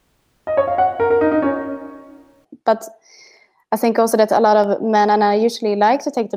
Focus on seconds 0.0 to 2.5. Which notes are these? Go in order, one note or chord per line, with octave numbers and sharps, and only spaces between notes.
D#5
C#5
F5
F#5
A#4
A#4
D#4
D#4
C#4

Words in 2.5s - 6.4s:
but I think also that a lot of men, and I usually like to take the